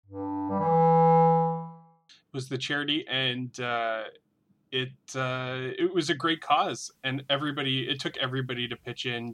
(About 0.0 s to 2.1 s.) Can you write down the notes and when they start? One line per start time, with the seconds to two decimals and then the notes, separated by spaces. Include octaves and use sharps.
0.06 G2
0.50 G3
0.59 E3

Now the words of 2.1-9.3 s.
was the charity, and uh, it uh, it was a great cause, and everybody it took everybody to pitch in,